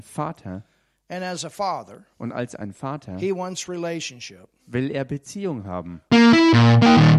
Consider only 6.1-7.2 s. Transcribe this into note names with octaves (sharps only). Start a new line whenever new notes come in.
A#3
E4
A#2
A#3 G5
A#2 D#3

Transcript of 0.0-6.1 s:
Vater And as a father, und als ein Vater he wants relationship will er Beziehung haben